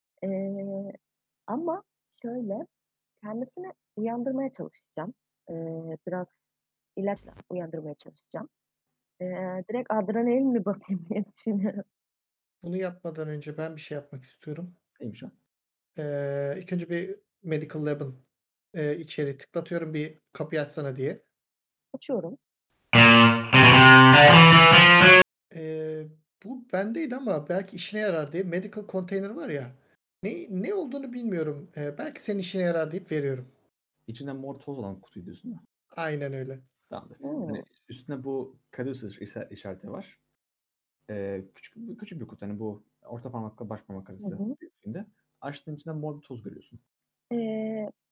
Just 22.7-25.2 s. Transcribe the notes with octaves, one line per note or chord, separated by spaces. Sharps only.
A#2
C3
B2
C3
D3
F3
E3
E3
F3
F#3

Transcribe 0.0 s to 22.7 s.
Eee, ama şöyle, kendisini uyandırmaya çalışacağım. Eee, biraz ilaçla uyandırmaya çalışacağım. Eee, direkt adrenalin mi basayım diye düşünüyorum. Bunu yapmadan önce ben bir şey yapmak istiyorum. Neymiş o? Eee, ilk önce bir Medical Lab'ın, eee, içeriği tıklatıyorum bir kapıyı açsana diye. Açıyorum.